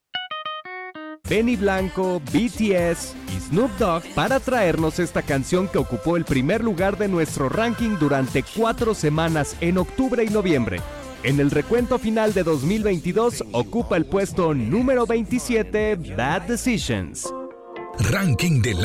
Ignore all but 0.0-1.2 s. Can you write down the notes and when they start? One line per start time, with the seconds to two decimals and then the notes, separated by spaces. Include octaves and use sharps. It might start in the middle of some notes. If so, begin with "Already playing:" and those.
0.15 F#5
0.31 D#5
0.46 D#5
0.65 F#4
0.95 D#4